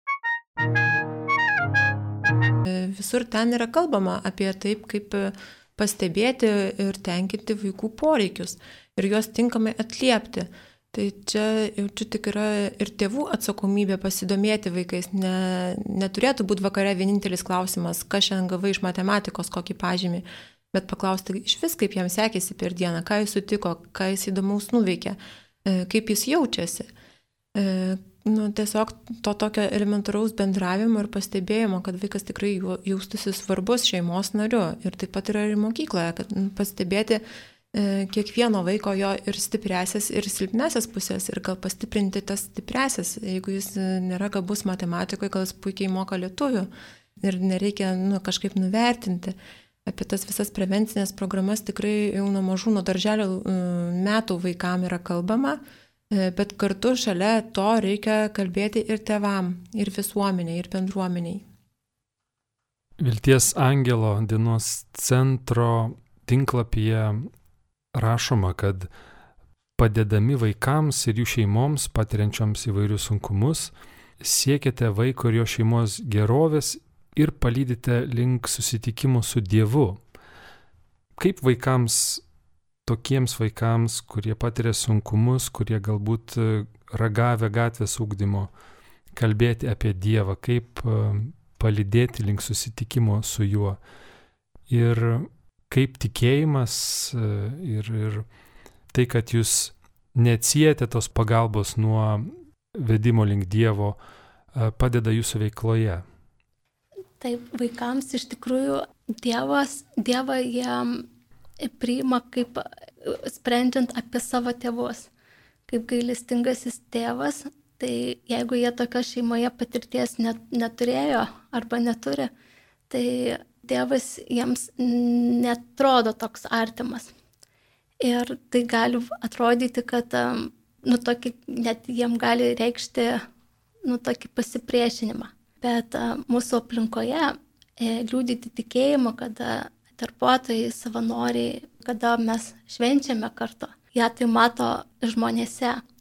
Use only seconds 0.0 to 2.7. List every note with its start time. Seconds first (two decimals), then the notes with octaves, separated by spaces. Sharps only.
0.08 C#6
0.24 A#5
0.58 A#2 D#3 A#5
0.75 G#5
0.92 A#2 D#3
1.29 C#6
1.38 A#5
1.48 G#5
1.58 G#2 C#3 F5
1.75 G#5
2.25 A#2 D#3 G#5
2.42 A#5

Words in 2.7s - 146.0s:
visur ten yra kalbama apie taip, kaip pastebėti ir tenkinti vaikų poreikius ir juos tinkamai atliepti. Tai čia jaučiu tik yra ir tėvų atsakomybė pasidomėti vaikais. Ne, neturėtų būti vakare vienintelis klausimas, ką šiandien gavai iš matematikos, kokį pažymį, bet paklausti iš vis, kaip jam sekėsi per dieną, ką jis sutiko, ką jis įdomaus nuveikė, e, kaip jis jaučiasi, e, nu, tiesiog to tokio elementaraus bendravimo ir pastebėjimo, kad vaikas tikrai jaustųsi svarbus šeimos nariu. Ir taip pat yra ir mokykloje, kad nu, pastebėti e, kiekvieno vaiko jo ir stipresias, ir silpnesias pusės, ir gal pastiprinti tas stipresias. Jeigu jis nėra gabus matematikoje, gal jis puikiai moka lietuvių ir nereikia nu, kažkaip nuvertinti. Apie tas visas prevencinės programas tikrai jau nuo mažų, nuo darželio metų vaikam yra kalbama. E, bet kartu šalia to reikia kalbėti ir tevam, ir visuomeniai, ir bendruomeniai. Vilties angelo dienos centro tinklapyje rašoma, kad padedami vaikams ir jų šeimoms patiriančioms įvairius sunkumus, siekiate vaiko ir jo šeimos gerovės ir palydite link susitikimo su Dievu. Kaip vaikams tokiems vaikams, kurie patiria sunkumus, kurie galbūt e, ragavę gatvės ūkdymo, kalbėti apie Dievą, kaip e, palydėti link susitikimo su juo. Ir kaip tikėjimas e, ir, ir tai, kad jūs neatsijate tos pagalbos nuo vedimo link Dievo, padeda jūsų veikloje. Taip, vaikams iš tikrųjų Dievas, Dievą jam priima kaip sprendžiant apie savo tėvus, kaip gailestingasis tėvas, tai jeigu jie tokios šeimoje patirties net, neturėjo arba neturi, tai tėvas jiems netrodo toks artimas. Ir tai gali atrodyti, kad, nu, tokį, net jiem gali reikšti, nu, tokį pasipriešinimą. Bet mūsų aplinkoje e, liūdyti tikėjimo, kad darbuotojai, savanoriai, kada mes švenčiame kartu. Jie tai mato žmonėse,